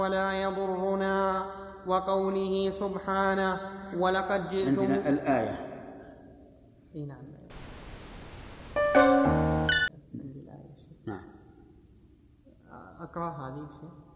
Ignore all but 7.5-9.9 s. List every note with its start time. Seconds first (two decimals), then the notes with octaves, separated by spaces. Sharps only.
8.76 D5
8.95 C#4 C5 D5 F#5
9.25 D#2
9.69 F#6 A6